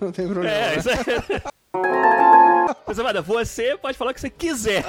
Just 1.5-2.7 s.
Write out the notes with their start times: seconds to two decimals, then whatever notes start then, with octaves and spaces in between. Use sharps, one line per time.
1.74 F#3
1.84 G#5
1.89 A3 C4 A#5
2.03 A#3 A5
2.11 G#5
2.18 C#4 F4 A5
2.32 A#3 G#5
2.47 C#4 F4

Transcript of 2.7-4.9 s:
Você, pode falar o que você quiser.